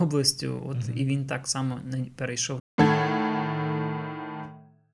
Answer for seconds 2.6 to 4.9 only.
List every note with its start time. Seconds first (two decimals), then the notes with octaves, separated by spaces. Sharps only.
2.78 A2 D#3 A4 F#5 G#6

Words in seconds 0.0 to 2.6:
областю, от mm і він так само перейшов